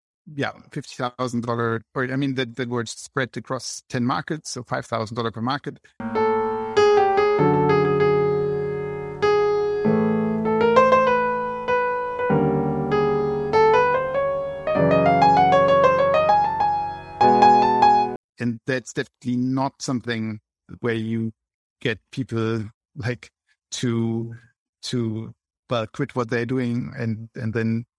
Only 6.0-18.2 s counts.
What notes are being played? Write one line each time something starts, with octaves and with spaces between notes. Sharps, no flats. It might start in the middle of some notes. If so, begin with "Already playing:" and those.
Already playing: A2 A#3
A4
G#4
G4
G#4
F#2 D3 F#3 A4
A4
G#4
G#4
G#4
G#4
A2 E3 A3
A4
A#4
C5
C5
B4
B4
B4
D#2 D3 G3 A#3 C#4 A#4
G#4
A4
B4
C5
C#5
D#5
F#2 C#3 E3 D5
D#5
F5
G#5
F#5
C#5
C#5
C5
C#5
D#5
G#5
A5
G#5
B2 G#3 B3 G#5
G#5
A5
G#5